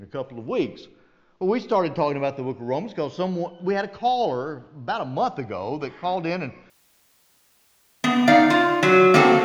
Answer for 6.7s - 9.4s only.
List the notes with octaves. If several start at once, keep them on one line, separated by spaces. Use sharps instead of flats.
B3
D#4 D5 F5
F4
F#3
A#3 C4 F#4 A4